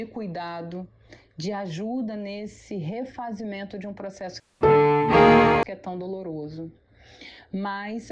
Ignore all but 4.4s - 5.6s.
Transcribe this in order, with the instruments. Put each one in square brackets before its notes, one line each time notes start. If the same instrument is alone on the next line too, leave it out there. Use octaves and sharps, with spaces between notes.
[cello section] D3 [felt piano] A4
[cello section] D2 A#2 G#4 [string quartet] D#3 A#3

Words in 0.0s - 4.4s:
cuidado, de ajuda nesse refazimento de um processo